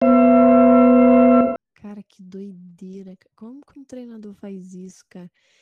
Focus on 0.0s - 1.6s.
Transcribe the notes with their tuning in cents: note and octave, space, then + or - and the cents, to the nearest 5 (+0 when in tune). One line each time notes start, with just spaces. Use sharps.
B3 +0 C5 +15 E5 +35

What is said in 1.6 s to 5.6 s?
Cara, que doideira. Como que um treinador faz isso, cara?